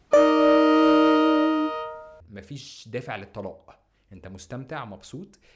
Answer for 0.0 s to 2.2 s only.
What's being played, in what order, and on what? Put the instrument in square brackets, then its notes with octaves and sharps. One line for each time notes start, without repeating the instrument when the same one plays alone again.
[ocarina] D#4 [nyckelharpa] A#4 D#5 [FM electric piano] D5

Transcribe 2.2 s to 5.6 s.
مفيش دافع للطلاق. انت مستمتع مبسوط